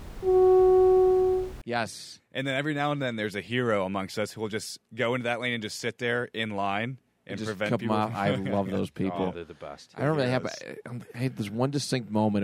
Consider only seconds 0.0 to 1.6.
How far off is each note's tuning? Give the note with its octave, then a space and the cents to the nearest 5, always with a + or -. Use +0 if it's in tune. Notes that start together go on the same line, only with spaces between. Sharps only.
F#4 +5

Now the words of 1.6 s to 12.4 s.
Yes. And then every now and then there's a hero amongst us who will just go into that lane and just sit there in line and just prevent cut 'em people. off. from- I love those people. Oh, they're the best. I remember I had, heroes. I had this one distinct moment.